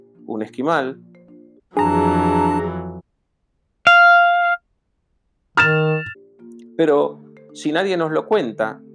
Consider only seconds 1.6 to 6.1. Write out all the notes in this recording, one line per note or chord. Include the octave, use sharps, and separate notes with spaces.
F2 E3 F#3 D4 G#4 A5 A#5
F5
D#3 F6 A6 E7